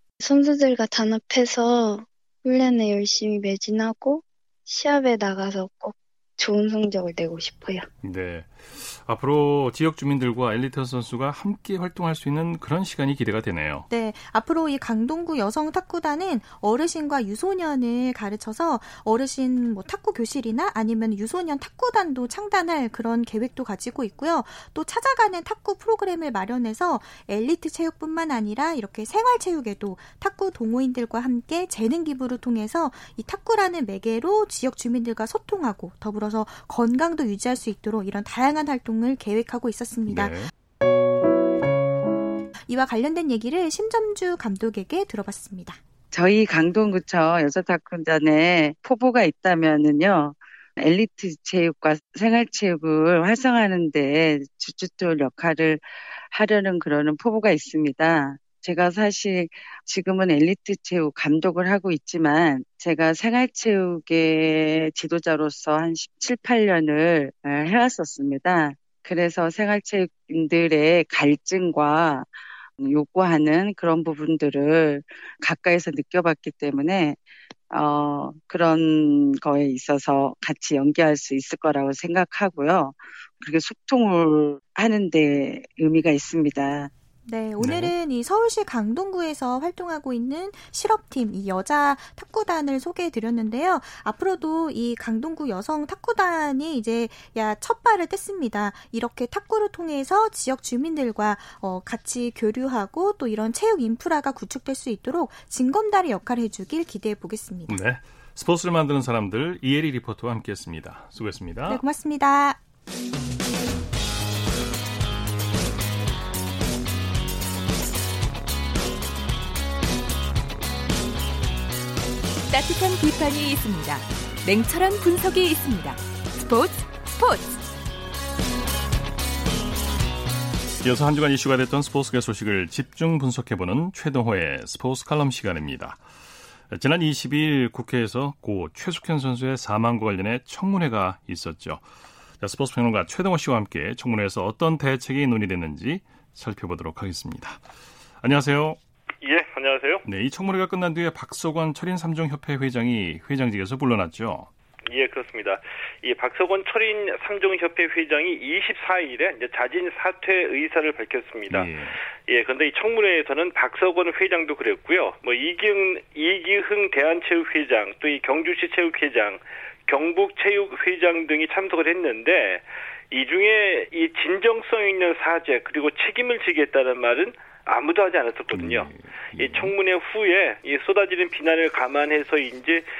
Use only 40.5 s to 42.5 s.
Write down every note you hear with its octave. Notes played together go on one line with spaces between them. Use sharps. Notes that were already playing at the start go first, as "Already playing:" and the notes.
B2 C#5
F#3 B3 E4
C#3 C#5
G#3 C#4 E4